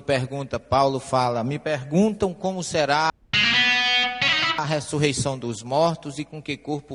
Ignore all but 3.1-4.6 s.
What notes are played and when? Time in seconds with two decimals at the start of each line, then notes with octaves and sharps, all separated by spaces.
3.34 G#3
3.43 A#3
3.54 B3
4.22 C#4
4.27 E4
4.32 D#4
4.42 E4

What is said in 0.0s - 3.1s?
pergunta, Paulo fala, me perguntam como será